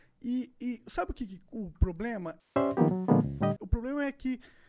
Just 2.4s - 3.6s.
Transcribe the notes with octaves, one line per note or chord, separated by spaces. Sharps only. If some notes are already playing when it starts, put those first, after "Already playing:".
C#4 G4 C5 D5 E5 C6
D#3 F3 A#3 B3 G4
F#3
A#2 D3 F3 G#3 A#3 B3
C#2
A2 D3 G3 G4 D#5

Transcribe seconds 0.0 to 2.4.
E, e sabe o que, que- o problema?